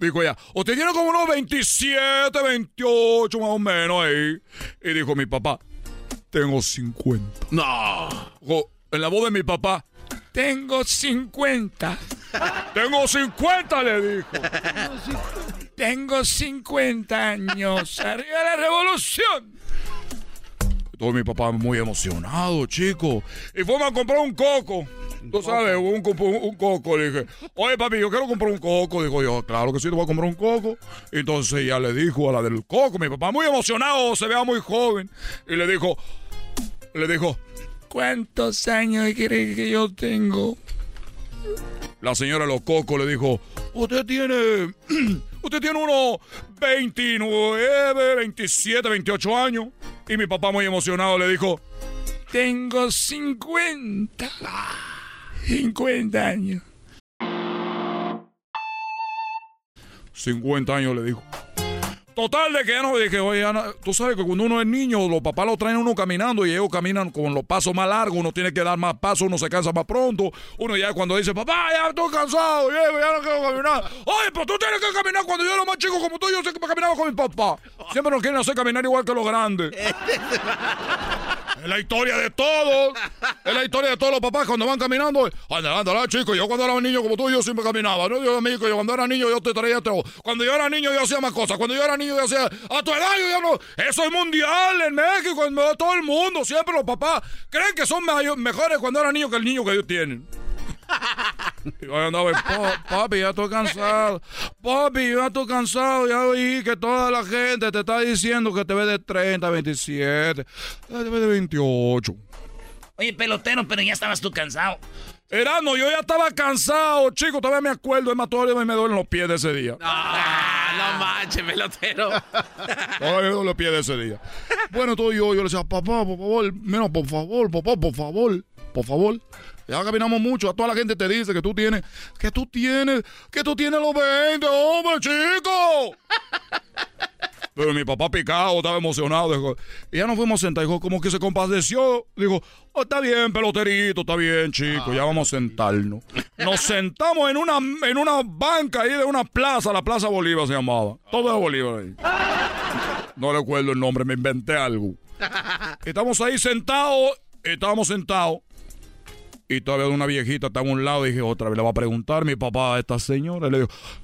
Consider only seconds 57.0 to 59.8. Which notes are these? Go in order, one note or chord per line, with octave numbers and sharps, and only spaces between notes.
A2 F3
A5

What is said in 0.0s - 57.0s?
Dijo ella. Usted tiene como unos 27, 28 más o menos ahí. Y dijo mi papá, tengo 50. No. Dijo, en la voz de mi papá, Tengo 50. tengo 50, le dijo. Tengo 50 años. ¡Arriba la revolución! Todo mi papá muy emocionado, chico. Y fuimos a comprar un coco. Tú sabes, un, un, un coco. Le dije, oye, papi, yo quiero comprar un coco. Dijo yo, claro que sí, te voy a comprar un coco. Entonces ella le dijo a la del coco, mi papá muy emocionado, se vea muy joven. Y le dijo, le dijo, ¿Cuántos años cree que yo tengo? la señora de los cocos le dijo, usted tiene, usted tiene unos 29, 27, 28 años. Y mi papá muy emocionado le dijo, Tengo 50. 50 años.